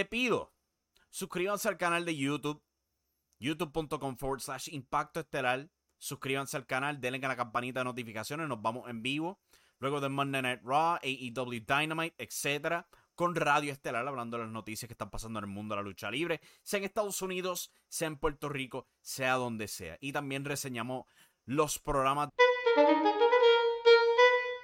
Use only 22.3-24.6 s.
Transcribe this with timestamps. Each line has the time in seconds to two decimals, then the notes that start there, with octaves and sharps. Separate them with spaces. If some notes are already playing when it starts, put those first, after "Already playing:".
22.40 B4
22.66 A#4
22.77 D4
22.88 D#4
23.05 G#4
23.21 A#4
23.32 B4
23.42 A#4
23.86 A#4
24.18 B4